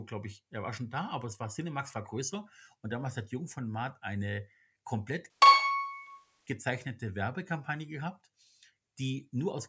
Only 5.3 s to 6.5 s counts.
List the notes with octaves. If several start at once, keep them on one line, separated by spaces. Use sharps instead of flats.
C#6